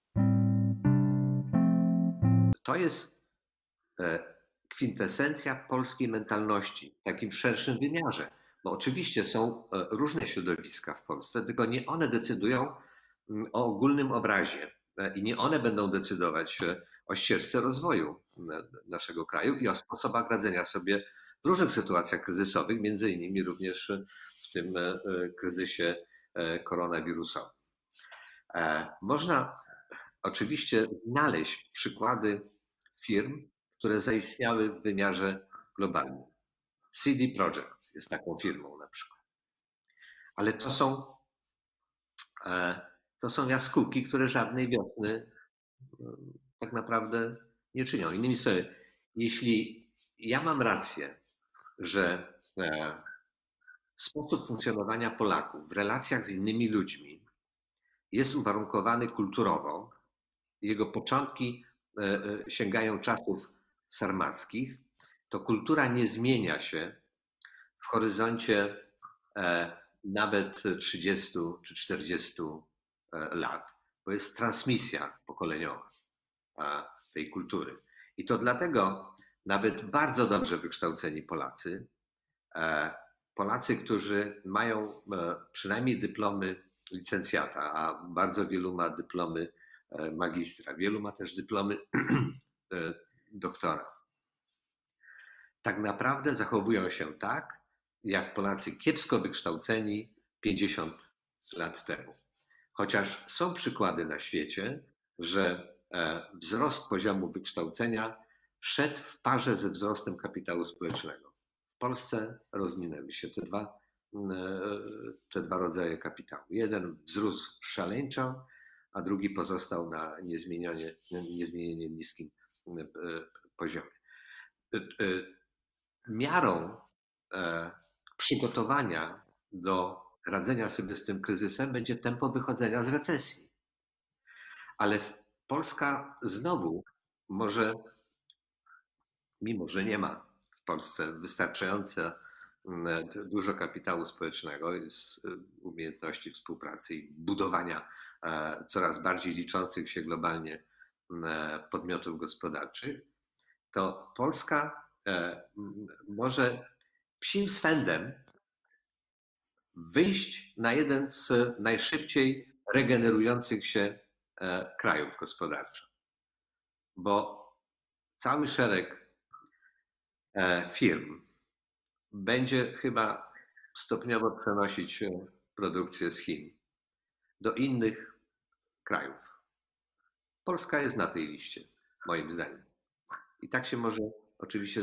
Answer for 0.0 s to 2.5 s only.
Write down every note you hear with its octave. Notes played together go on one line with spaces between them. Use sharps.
A2 G3 C4
C3 G3 D4
F3 A3 C4
A2 F3 C4